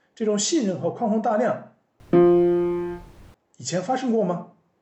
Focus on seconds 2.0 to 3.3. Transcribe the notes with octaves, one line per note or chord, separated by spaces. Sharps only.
F3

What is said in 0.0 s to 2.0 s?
这种信任和宽宏大量，